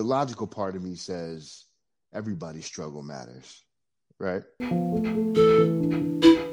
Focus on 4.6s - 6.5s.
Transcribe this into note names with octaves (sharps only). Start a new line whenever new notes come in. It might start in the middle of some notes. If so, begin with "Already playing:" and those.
Already playing: B3
F3
A3
A3
E3 A4
E3
D4
E3
E4 B4